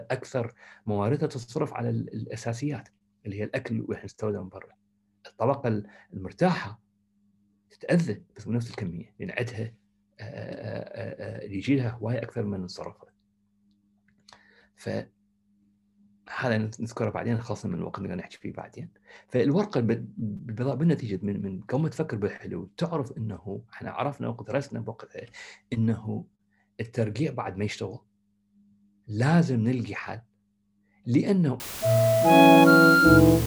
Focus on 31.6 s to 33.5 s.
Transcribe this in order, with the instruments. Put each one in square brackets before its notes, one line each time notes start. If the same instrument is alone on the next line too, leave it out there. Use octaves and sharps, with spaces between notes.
[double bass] A#2 [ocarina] E5
[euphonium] E3 [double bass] F#3 C#4 [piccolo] G#5
[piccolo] F6
[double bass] D2 A#2 [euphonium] E3 [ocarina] D#4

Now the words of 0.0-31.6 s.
أكثر مواردها تصرف على الأساسيات اللي هي الأكل وإحنا نستورده من برا. الطبقة المرتاحة تتأذى بس بنفس الكمية. لأن عندها اللي يجي لها هواية أكثر من صرفها ف هذا نذكره بعدين خاصة من الوقت اللي نحكي فيه بعدين. فالورقة بالنتيجة من من قبل ما تفكر بالحلول تعرف إنه إحنا عرفنا ودرسنا بوقتها إنه الترقيع بعد ما يشتغل لازم نلقي حل. لأنه